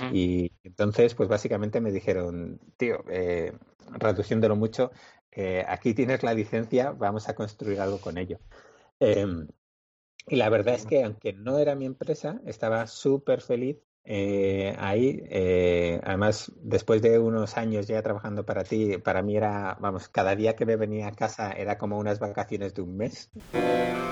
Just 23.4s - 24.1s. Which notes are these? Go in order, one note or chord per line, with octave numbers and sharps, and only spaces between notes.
B2 F3 B3 D4 F4
C3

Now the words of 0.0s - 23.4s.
Y entonces, pues básicamente me dijeron, tío, eh, reduciéndolo mucho, eh, aquí tienes la licencia, vamos a construir algo con ello. Em, y la verdad es que aunque no era mi empresa, estaba súper feliz eh, ahí, eh, además, después de unos años ya trabajando para ti, para mí era, vamos, cada día que me venía a casa era como unas vacaciones de un mes.